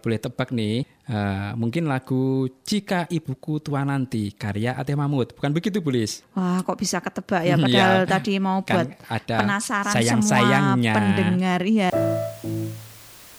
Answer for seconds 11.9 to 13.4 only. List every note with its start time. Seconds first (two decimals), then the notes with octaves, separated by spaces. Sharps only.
11.92 A2 E3 D5 E5
12.44 A2 E3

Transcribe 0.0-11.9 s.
boleh tebak nih, eh, mungkin lagu Jika Ibuku Tua Nanti karya Ate Mahmud. Bukan begitu, Bulis? Wah, kok bisa ketebak ya? Hmm, Padahal iya. tadi mau Kan buat ada penasaran sayang-sayangnya. semua pendengar. Iya,